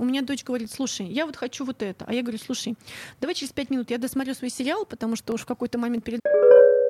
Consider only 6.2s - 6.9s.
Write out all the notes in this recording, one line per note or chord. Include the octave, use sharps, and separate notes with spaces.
D5
G#4
B4
C#5